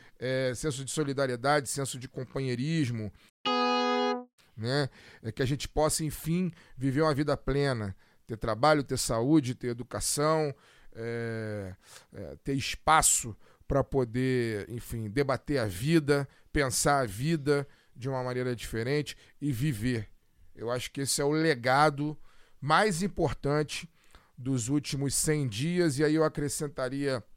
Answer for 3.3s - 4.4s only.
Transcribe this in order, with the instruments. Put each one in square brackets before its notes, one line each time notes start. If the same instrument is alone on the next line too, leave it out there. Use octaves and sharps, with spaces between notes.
[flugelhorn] B3 [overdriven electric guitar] G#4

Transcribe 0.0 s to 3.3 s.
É, senso de solidariedade, senso de companheirismo,